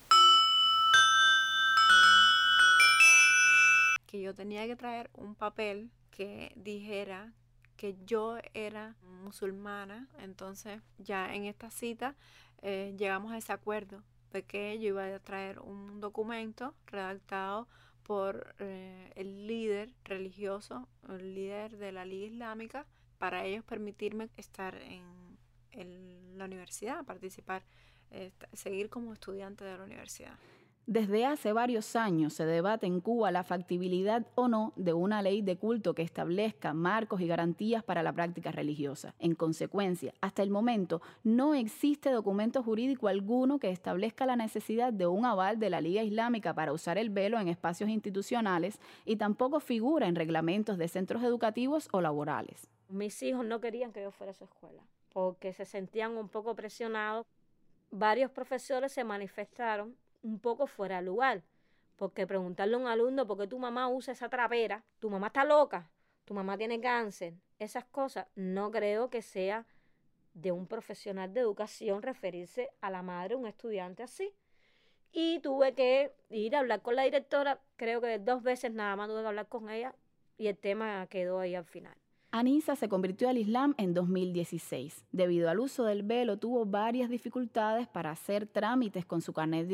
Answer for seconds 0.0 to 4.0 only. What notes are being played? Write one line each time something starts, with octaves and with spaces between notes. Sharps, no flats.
E6
G6
E6
F#6
E6
F#6
D7
E7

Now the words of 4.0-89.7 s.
Que yo tenía que traer un papel que dijera que yo era musulmana. Entonces ya en esta cita eh, llegamos a ese acuerdo de que yo iba a traer un documento redactado por eh, el líder religioso, el líder de la Liga Islámica, para ellos permitirme estar en, la universidad, participar, seguir como estudiante de la universidad. Desde hace varios años se debate en Cuba la factibilidad o no de una ley de culto que establezca marcos y garantías para la práctica religiosa. En consecuencia, hasta el momento no existe documento jurídico alguno que establezca la necesidad de un aval de la Liga Islámica para usar el velo en espacios institucionales y tampoco figura en reglamentos de centros educativos o laborales. Mis hijos no querían que yo fuera a su escuela porque se sentían un poco presionados. varios profesores se manifestaron un poco fuera de lugar. Porque preguntarle a un alumno por qué tu mamá usa esa trapera, tu mamá está loca, tu mamá tiene cáncer, esas cosas, no creo que sea de un profesional de educación referirse a la madre de un estudiante así. Y tuve que ir a hablar con la directora, creo que dos veces nada más tuve que hablar con ella y el tema quedó ahí al final. Anisa se convirtió al Islam en 2016. Debido al uso del velo, tuvo varias dificultades para hacer trámites con su carnet de